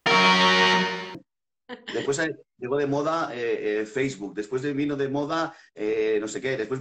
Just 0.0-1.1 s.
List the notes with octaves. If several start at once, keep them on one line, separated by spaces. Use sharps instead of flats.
F#3 A#4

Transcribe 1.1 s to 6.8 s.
Después llegó de moda eh, eh, Facebook, después vino de moda eh, no sé qué, después